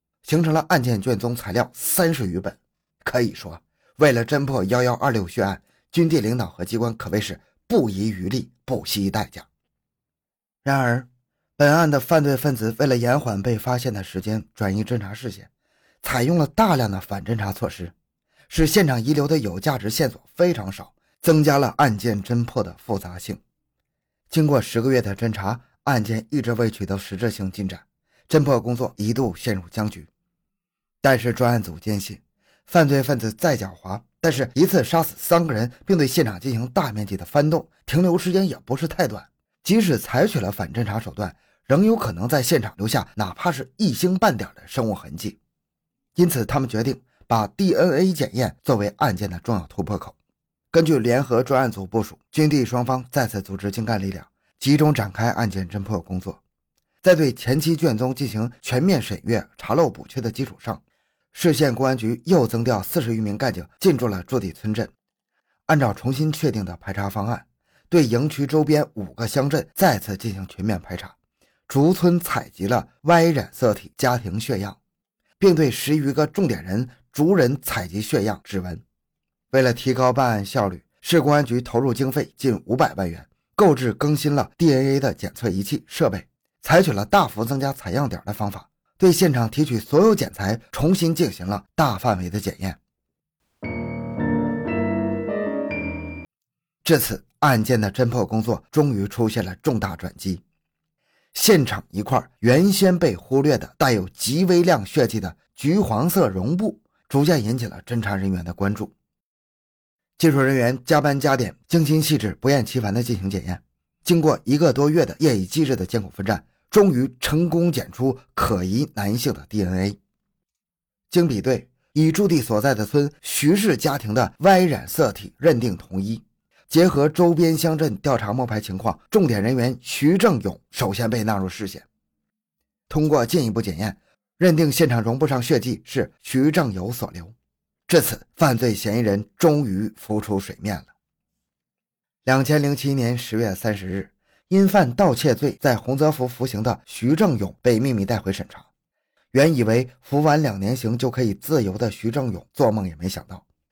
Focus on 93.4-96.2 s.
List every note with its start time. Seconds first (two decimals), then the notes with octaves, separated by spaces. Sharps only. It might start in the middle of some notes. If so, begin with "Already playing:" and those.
93.63 D#1 C#7
94.17 D#1 D3 A#3 A6
94.64 G1 A#3 E4 E5 B6 E7
95.27 G#3 D5 D#5
95.46 C#4 D#4
95.69 E1 D7